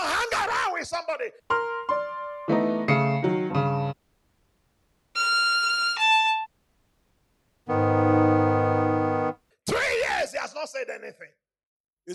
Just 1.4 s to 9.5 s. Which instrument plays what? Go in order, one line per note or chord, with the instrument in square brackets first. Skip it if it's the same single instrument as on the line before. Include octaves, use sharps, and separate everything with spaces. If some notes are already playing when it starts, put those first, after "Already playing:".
[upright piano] A#4 C6 F6
D5 C6
E3 A3 B3 D#4
C#3 A3 C7 C#7
D#3 F#3
G2 C#3
[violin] F6
A5
[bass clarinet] G#2 [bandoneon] D#3 B3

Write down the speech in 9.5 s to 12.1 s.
Three years, he has not said anything. You